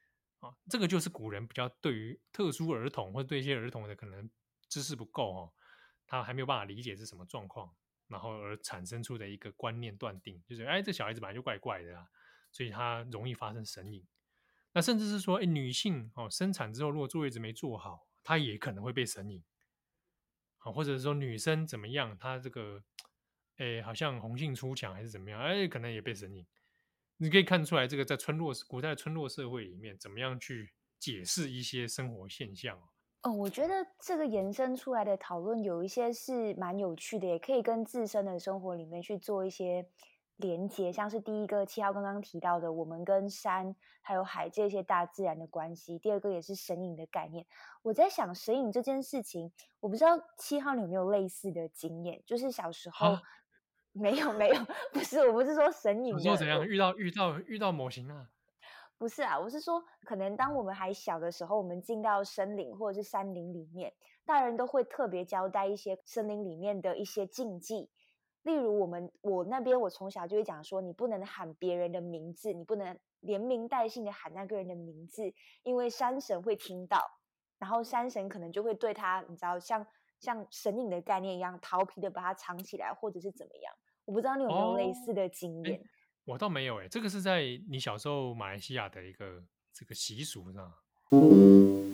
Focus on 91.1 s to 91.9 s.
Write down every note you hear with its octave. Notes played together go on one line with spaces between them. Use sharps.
C#3
D#3
G2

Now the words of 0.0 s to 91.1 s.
啊。这个就是古人比较对于特殊儿童或者对一些儿童的可能知识不够哦，他还没有办法理解是什么状况，然后而产生出的一个观念断定，就是哎，这小孩子本来就怪怪的啊，所以他容易发生神隐。那甚至是说，哎，女性哦，生产之后如果坐月子没坐好，她也可能会被神隐。好，或者是说女生怎么样，她这个，哎，好像红杏出墙还是怎么样，哎，可能也被神隐。你可以看出来，这个在村落古代村落社会里面，怎么样去解释一些生活现象。哦，我觉得这个延伸出来的讨论有一些是蛮有趣的，也可以跟自身的生活里面去做一些。连接，像是第一个七号刚刚提到的，我们跟山还有海这些大自然的关系。第二个也是神隐的概念。我在想神隐这件事情，我不知道七号你有没有类似的经验，就是小时候没有没有，不是，我不是说神隐，你说怎样遇到遇到遇到模型啊？不是啊，我是说，可能当我们还小的时候，我们进到森林或者是山林里面，大人都会特别交代一些森林里面的一些禁忌。例如，我们我那边，我从小就会讲说，你不能喊别人的名字，你不能连名带姓的喊那个人的名字，因为山神会听到，然后山神可能就会对他，你知道，像像神隐的概念一样，调皮的把它藏起来，或者是怎么样。我不知道你有没有类似的经验。哦，我倒没有诶，这个是在你小时候马来西亚的一个这个习俗上。